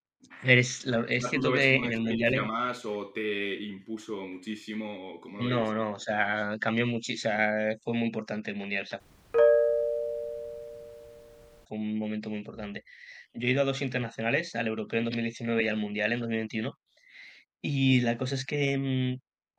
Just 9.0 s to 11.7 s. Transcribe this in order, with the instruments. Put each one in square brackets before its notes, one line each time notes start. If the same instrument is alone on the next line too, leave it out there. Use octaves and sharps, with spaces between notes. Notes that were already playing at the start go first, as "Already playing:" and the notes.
[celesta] A#4 D5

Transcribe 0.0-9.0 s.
es, es cierto que en el mundial. más o te impuso muchísimo? no, no, o sea, cambió muchísimo, o sea, fue muy importante el mundial, o sea,